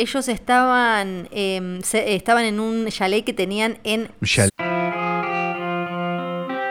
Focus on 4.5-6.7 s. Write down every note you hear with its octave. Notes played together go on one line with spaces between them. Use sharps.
F3 E4
F3 G#4
F3 G4
F3 F4
F3
C4
C4 G4